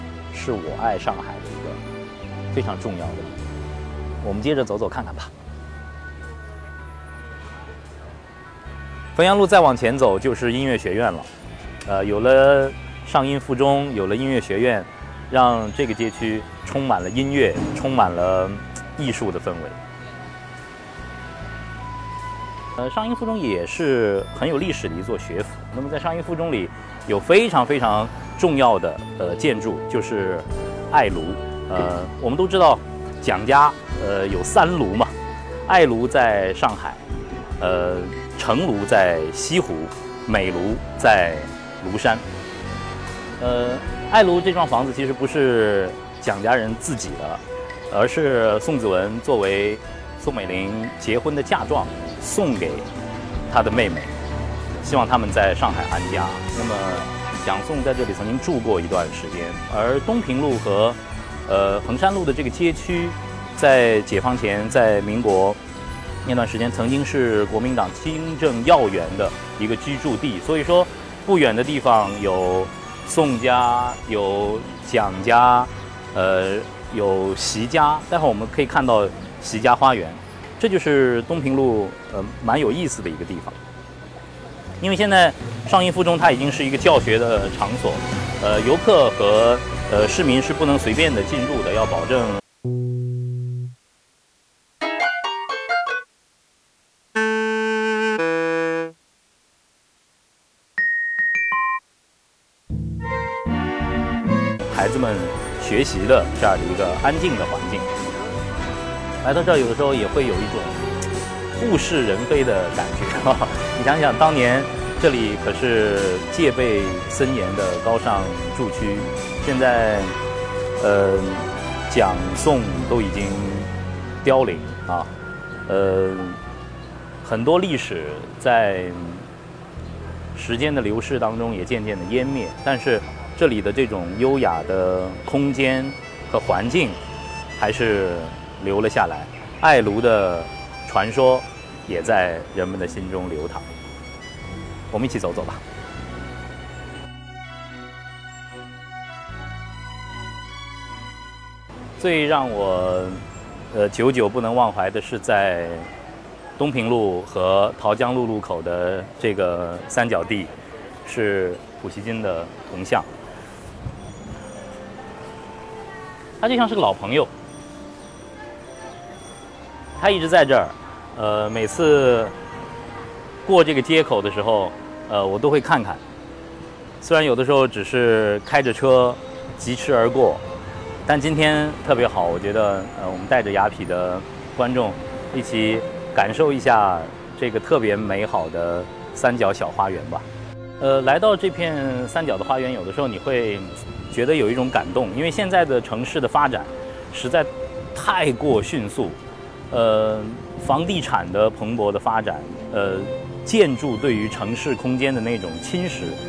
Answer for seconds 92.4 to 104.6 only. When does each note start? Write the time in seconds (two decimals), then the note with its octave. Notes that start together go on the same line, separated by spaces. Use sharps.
92.65 B2
94.81 D#4 E4 G#4 E5
95.00 F5 G5 C#6 F#6
95.24 G4 A#5 C#6
95.49 A4 C5 C#6
95.69 F5 F6 G6
95.86 B4 C5 C#6
97.16 A3
98.18 E3
100.78 A#6
101.19 A#6
101.35 D7
101.52 C6
102.70 D2 A2 E3
103.04 A#4 C5
103.46 E2 A#3 D4 F#4
103.80 F1 D2
104.27 A2 F3 G#3 B3 C5 C#5